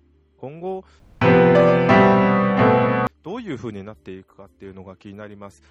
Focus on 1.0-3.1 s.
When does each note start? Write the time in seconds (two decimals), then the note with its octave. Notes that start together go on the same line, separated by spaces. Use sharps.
1.21 C3 F3 B3 B4
1.55 D5
1.89 B2 G3 C4 E5
2.57 B2 A3 C4